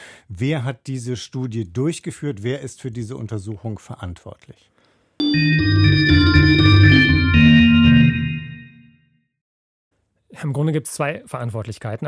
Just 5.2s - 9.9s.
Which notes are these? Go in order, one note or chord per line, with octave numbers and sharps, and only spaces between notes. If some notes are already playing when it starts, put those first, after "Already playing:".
Already playing: D4
D#3
G2 D#4
D#4
D3
D#4
F2 D4
D#4
D3
D#4
G2 D#4
D#4
D3
C4
F2
D#3 A#3
F2
C3 D#3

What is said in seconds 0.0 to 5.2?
Wer hat diese Studie durchgeführt? Wer ist für diese Untersuchung verantwortlich?